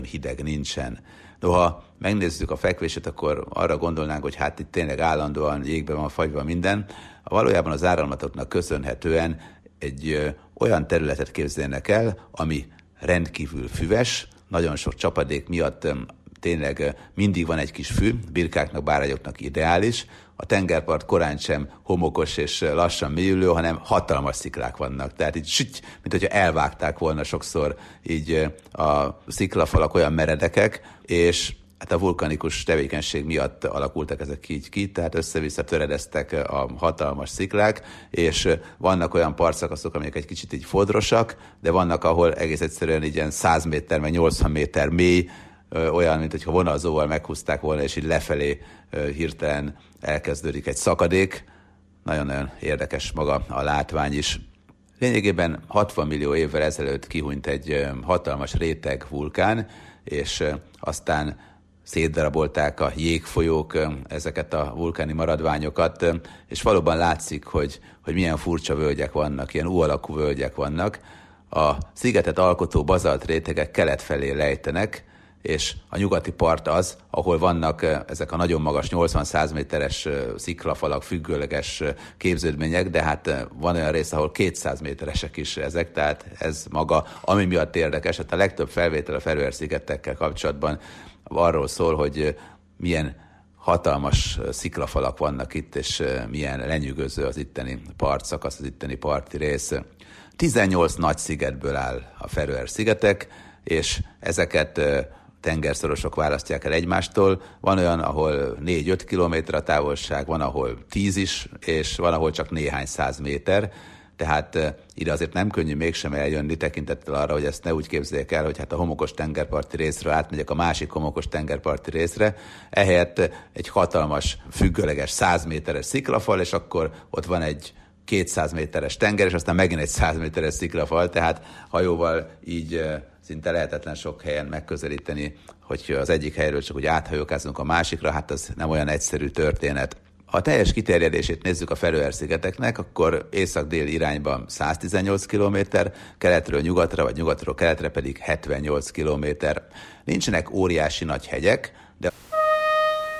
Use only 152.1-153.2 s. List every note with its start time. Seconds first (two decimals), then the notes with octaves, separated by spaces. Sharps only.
152.35 D#5